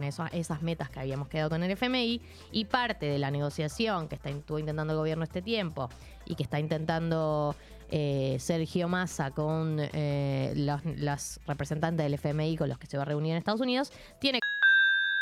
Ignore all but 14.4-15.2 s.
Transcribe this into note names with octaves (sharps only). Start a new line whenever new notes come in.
G#6
G6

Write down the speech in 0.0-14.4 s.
eso, esas metas que habíamos quedado con el FMI y parte de la negociación que está, estuvo intentando el gobierno este tiempo y que está intentando eh, Sergio Massa con eh, los, los representantes del FMI con los que se va a reunir en Estados Unidos, tiene